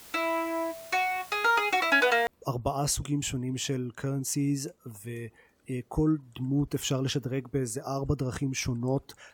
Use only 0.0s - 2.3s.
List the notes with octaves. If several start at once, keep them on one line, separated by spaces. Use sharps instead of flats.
E4
F#4
G#4
A#4
G#4
F#4
E4
C#4
B3
A#3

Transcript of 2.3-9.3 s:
ארבעה סוגים שונים של currencies ו... אה, כל דמות אפשר לשדרג באיזה ארבע דרכים שונות